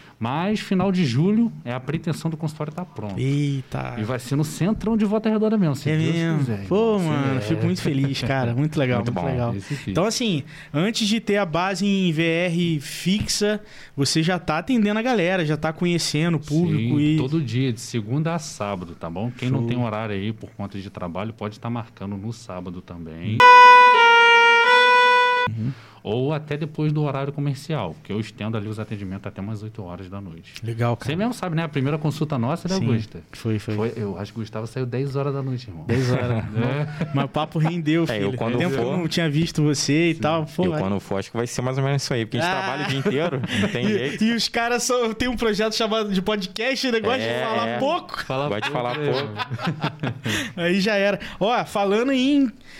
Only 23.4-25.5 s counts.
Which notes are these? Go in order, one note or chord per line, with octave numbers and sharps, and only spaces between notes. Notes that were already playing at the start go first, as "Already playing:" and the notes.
Already playing: B4
A#4
B4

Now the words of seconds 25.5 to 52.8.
Uhum. Ou até depois do horário comercial, que eu estendo ali os atendimentos até umas 8 horas da noite. Legal, cara. Você mesmo sabe, né? A primeira consulta nossa, né, Augusta? Foi, foi, foi. Eu acho que o Gustavo saiu 10 horas da noite, irmão. 10 horas. é. Mas o papo rendeu, filho. É, eu quando Tempo for... eu não tinha visto você e Sim. tal. Pô, eu vai. quando for, acho que vai ser mais ou menos isso aí, porque a gente ah. trabalha o dia inteiro, não tem e, jeito. E os caras só tem um projeto chamado de podcast, e negócio é, de falar é. pouco. Fala Gosta de falar pouco. aí já era. Ó, falando em...